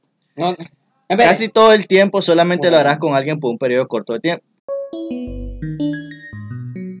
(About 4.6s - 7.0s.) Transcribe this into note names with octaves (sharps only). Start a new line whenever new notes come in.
C#5
E4
B3
G1
D#3
D4
G#6
A#6
G#2
B2
F#3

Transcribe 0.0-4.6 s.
No, Casi todo el tiempo solamente lo harás con alguien por un periodo corto de tiempo.